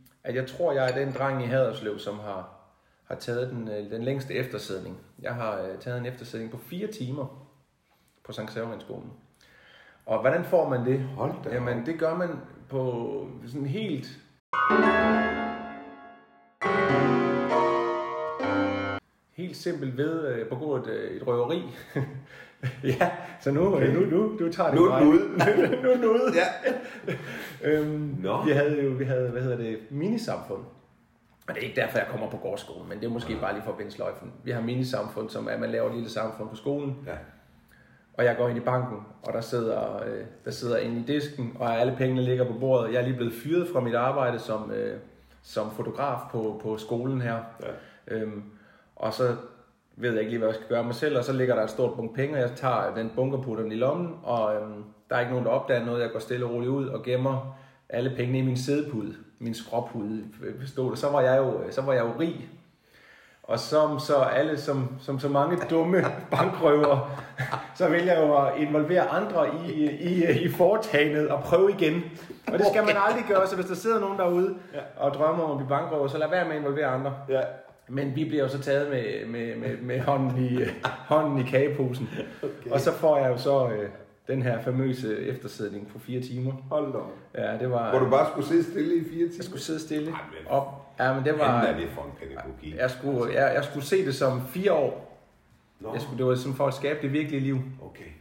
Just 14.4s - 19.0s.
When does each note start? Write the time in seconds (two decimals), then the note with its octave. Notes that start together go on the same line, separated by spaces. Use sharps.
14.53 C6 C#6 D#6 F6 F#6
14.70 G#3 A3 D4 F#4 G4 A4
14.82 E5 A5 C#6 G#6
14.97 G#1 A3 A4 G#5
15.14 F5
15.30 C#4
16.62 F#1 G#3 G4 C#6 B6
16.89 C#3 G3 B3 F4
17.49 F4 A#4 D#5 B5 C#6
18.40 G2 C4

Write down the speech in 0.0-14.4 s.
at jeg tror, jeg er den dreng i Haderslev, som har, har taget den, øh, den længste eftersædning. Jeg har øh, taget en eftersædning på fire timer på Sankt Severinskolen. Og hvordan får man det? Hold da. Jamen, det gør man på sådan helt,